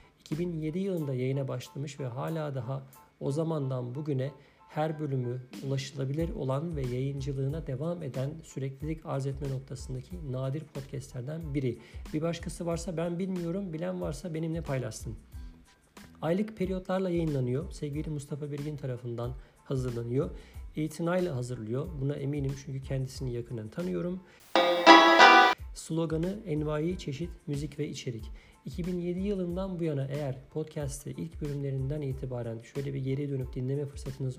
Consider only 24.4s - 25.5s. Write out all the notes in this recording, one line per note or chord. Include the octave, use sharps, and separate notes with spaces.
F3
E4 G#4 C#5 B5
B3 G4 A#4 B4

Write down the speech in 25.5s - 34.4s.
Sloganı envai çeşit müzik ve içerik. 2007 yılından bu yana eğer podcast'te ilk bölümlerinden itibaren şöyle bir geri dönüp dinleme fırsatınız